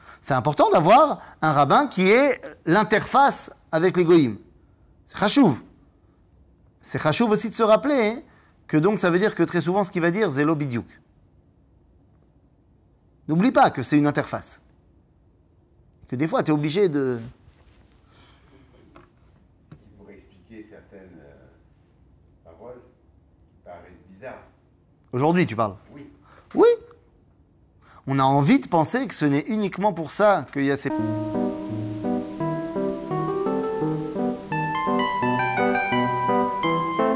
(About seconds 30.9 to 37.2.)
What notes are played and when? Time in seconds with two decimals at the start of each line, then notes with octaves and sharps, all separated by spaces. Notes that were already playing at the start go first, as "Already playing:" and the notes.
Already playing: D#4
30.99 A2
31.34 G3 B3
31.69 A2
32.04 G3 B3
32.40 D#3 E4
32.76 G3 C4
33.11 D#3 F#4
33.28 G4
33.46 G3 C4 A4
33.63 A4
33.81 D#3
34.16 G3 B3
34.51 D#3 A5
34.75 C6
34.87 G3 B3
34.99 B5
35.22 B2 A5
35.39 G5
35.57 G3 B3 F#5
35.75 G5
35.92 B2 B5
36.28 G3 B3
36.63 E3 C6
36.99 A3 C4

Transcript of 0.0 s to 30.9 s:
C'est important d'avoir un rabbin qui est l'interface avec les goïms. C'est chachouv. C'est chachouv aussi de se rappeler hein, que donc ça veut dire que très souvent ce qu'il va dire, c'est l'obidiuk. N'oublie pas que c'est une interface que des fois, tu es obligé de... pour expliquer certaines euh, paroles qui paraissent bizarres. Aujourd'hui, tu parles? Oui. Oui. On a envie de penser que ce n'est uniquement pour ça qu'il y a ces